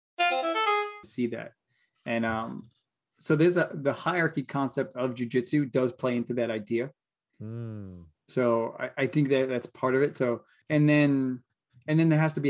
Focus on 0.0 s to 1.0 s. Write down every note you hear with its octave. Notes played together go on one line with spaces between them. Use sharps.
F4
C4
E4
A4
G#4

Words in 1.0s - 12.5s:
see that. And um, so there's a the hierarchy concept of jujitsu does play into that idea. Mm. So I, I think that that's part of it. So and then and then there has to be